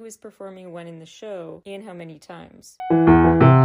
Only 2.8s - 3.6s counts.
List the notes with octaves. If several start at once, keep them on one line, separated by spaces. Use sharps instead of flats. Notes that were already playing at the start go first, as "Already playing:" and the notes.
Already playing: F#5
E3
E2
E3
C3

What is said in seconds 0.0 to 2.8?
is performing when in the show and how many times.